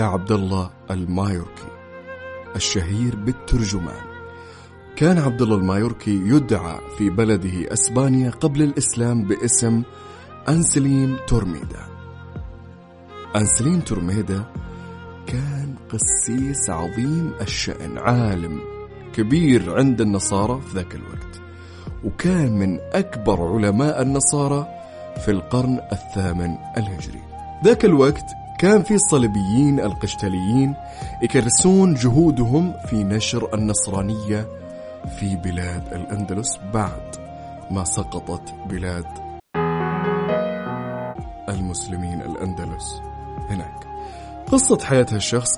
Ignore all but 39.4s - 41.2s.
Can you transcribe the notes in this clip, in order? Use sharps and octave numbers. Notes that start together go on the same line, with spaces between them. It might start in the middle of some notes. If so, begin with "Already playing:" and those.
E2 G#4
F#4
F#3
G#4
A#3 B4 D#5
B2